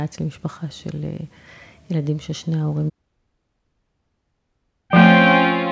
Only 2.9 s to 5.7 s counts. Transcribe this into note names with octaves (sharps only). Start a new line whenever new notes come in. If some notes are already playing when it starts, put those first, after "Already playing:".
F3 A3 C4 C#4 F4 G5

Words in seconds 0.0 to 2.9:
אצלי משפחה של אה, ילדים ששני ההורים